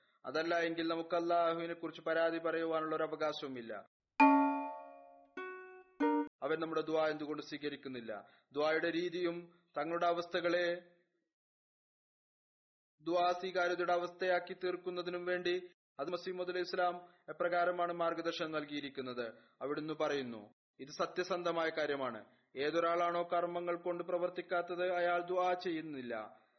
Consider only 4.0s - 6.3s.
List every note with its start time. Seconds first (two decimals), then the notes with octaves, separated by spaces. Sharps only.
4.20 C#4 D#5 F5 A5
5.37 F#4
6.00 D4 A#4